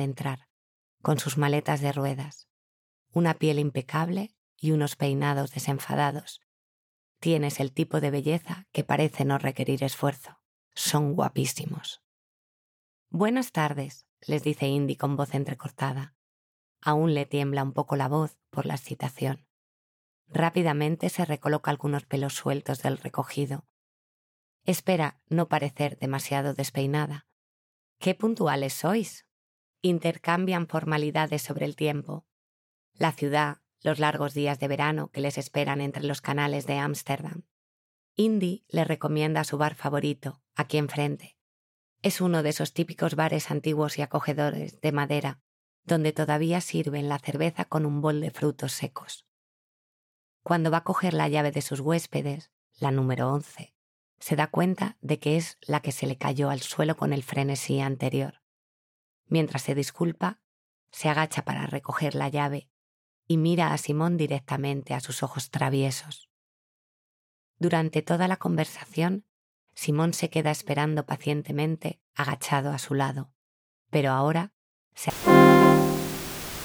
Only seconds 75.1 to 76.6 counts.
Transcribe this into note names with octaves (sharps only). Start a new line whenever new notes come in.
D#3 G3 C4 F4